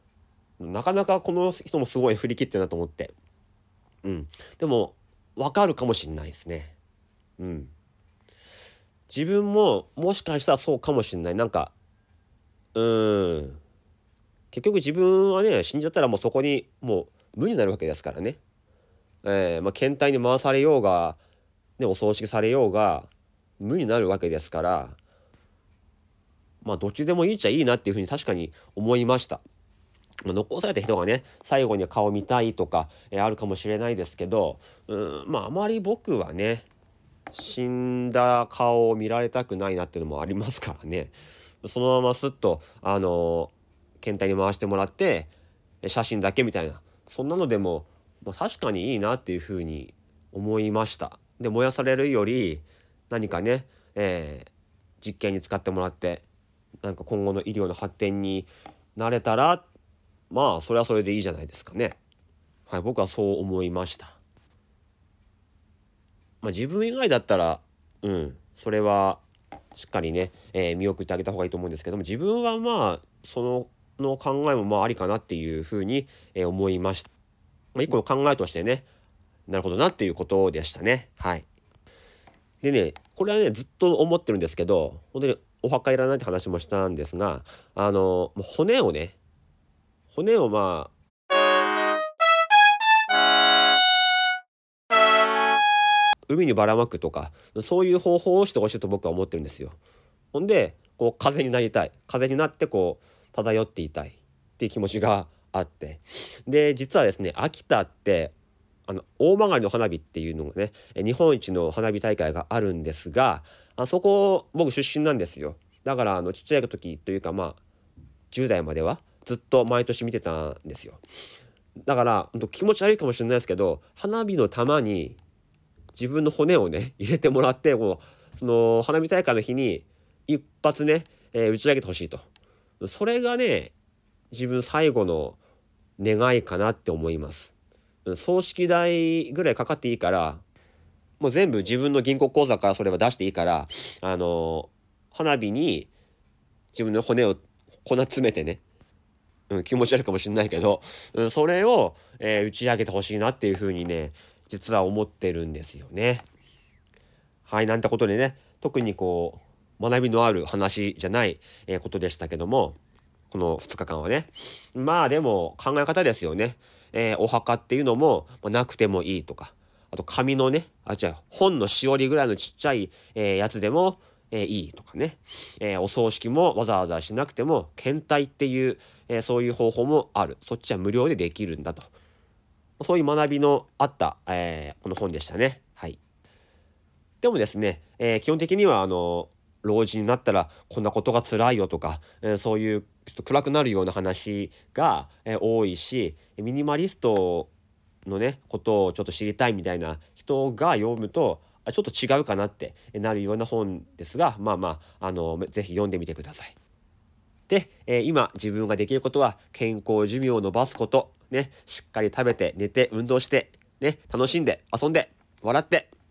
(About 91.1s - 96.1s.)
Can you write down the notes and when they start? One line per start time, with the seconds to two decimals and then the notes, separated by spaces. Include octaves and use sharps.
91.30 G#3 D#4 F#4 C#5
91.76 D#5
92.20 E5
92.51 G#5
92.81 A5
93.11 G#3 C#4 E4 F#5
94.91 A3 C#4 F#4 E5
95.36 G#5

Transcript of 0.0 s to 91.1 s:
なかなかこの人もすごい振り切ってるなと思って。うん。でも、わかるかもしんないですね。うん。自分ももしかしたらそうかもしんない。なんか、うーん。結局自分はね、死んじゃったらもうそこにもう無になるわけですからね。えー、まあ、検体に回されようが、ね、お葬式されようが、無になるわけですからまあどっちでもいいっちゃいいなっていうふうに確かに思いました。まあ、残された人がね最後に顔見たいとか、えー、あるかもしれないですけどうんまああまり僕はね死んだ顔を見られたくないなっていうのもありますからねそのまますっとあのー、検体に回してもらって写真だけみたいなそんなのでも、まあ、確かにいいなっていうふうに思いました。で燃やされるより何かね、えー、実験に使ってもらってなんか今後の医療の発展になれたらまあそれはそれでいいじゃないですかね。はい僕はそう思いました。まあ、自分以外だったらうんそれはしっかりね、えー、見送ってあげた方がいいと思うんですけども自分はまあそのの考えもまあありかなっていうふうに、えー、思いました。まあ、一個の考えとしてねなるほどなっていうことでしたね。はい。でねこれはねずっと思ってるんですけど本当にお墓いらないって話もしたんですがあの骨をね骨をまあ